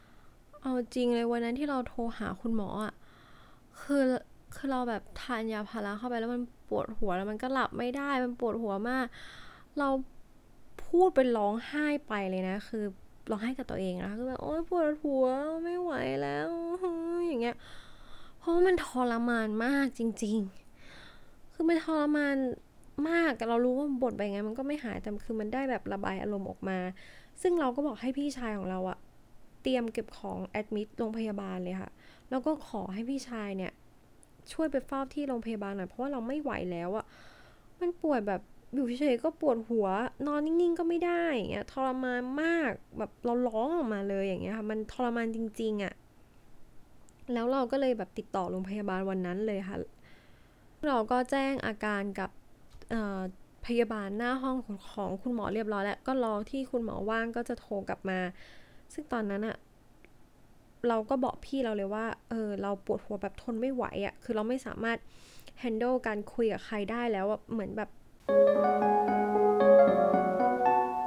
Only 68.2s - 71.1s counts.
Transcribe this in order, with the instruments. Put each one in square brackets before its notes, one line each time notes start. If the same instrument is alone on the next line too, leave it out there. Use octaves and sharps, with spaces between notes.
[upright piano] G#3 [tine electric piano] C#5
[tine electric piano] D5
[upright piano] G#3
[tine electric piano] F#5
[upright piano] G#3 [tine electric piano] G#5
[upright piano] G#3 [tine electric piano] F#5
[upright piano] G#4
[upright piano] G#3 [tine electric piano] C#5
[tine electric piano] F5
[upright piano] F#3 [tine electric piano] D5
[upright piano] F#3 [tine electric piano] F#5
[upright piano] B3 [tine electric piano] F#5
[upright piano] F#4 [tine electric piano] A5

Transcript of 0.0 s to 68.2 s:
เอาจริงเลยวันนั้นที่เราโทรหาคุณหมออะคือคือเราแบบทานยาพาราเข้าไปแล้วมันปวดหัวแล้วมันก็หลับไม่ได้ มันปวดหัวมากเราพูดเป็นร้องไห้ไปเลยนะ คือร้องไห้กับตัวเองนะคือแบบโอ๊ยปวดหัวไม่ไหวแล้วอย่างเงี้ยเพราะมันทรมานมากจริงๆ คือมันทรมานมากเรารู้ว่าบ่นไปไงมันก็ไม่หายแต่คือมันได้แบบระบายอารมณ์ออกมาซึ่งเราก็บอกให้พี่ชายของเราอะเตรียมเก็บของแอดมิดโรงพยาบาลเลยค่ะแล้วก็ขอให้พี่ชายเนี่ยช่วยไปเฝ้าที่โรงพยาบาลหน่อยเพราะว่าเราไม่ไหวแล้วอะมันปวดแบบอยู่เฉยๆก็ปวดหัวนอนนิ่งๆก็ไม่ได้อย่างเงี้ยทรมานมากแบบเราร้องออกมาเลยอย่างเงี้ยค่ะมันทรมานจริงๆอะแล้วเราก็เลยแบบติดต่อโรงพยาบาลวันนั้นเลยค่ะเราก็แจ้งอาการกับพยาบาลหน้าห้องของคุณหมอเรียบร้อยแล้วก็รอที่คุณหมอว่างก็จะโทรกลับมาซึ่งตอนนั้นอะเราก็บอกพี่เราเลยว่า เออ เราปวดหัวแบบทนไม่ไหวอะ่ะคือเราไม่สามารถ handle การคุยกับใครได้แล้วเหมือนแบบ